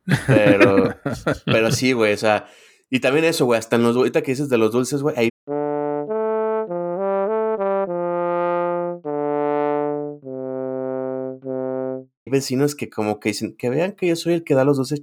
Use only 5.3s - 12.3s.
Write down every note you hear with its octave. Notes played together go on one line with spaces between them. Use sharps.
D3
A3
F3
G3
A3
G3
F3
D3
C3
C3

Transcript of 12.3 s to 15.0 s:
vecinos que como que dicen, que vean que yo soy el que da los dulces